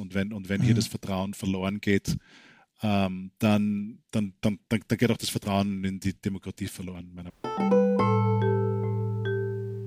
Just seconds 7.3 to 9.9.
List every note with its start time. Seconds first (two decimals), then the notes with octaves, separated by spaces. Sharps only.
7.44 A4
7.57 G3 A4
7.71 B4
7.99 A2 A4
8.42 G4
8.83 A2
9.25 G4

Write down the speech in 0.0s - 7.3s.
Und wenn, und wenn mhm. hier das Vertrauen verloren geht, ähm, dann, dann, dann, dann, dann geht auch das Vertrauen in die Demokratie verloren, meiner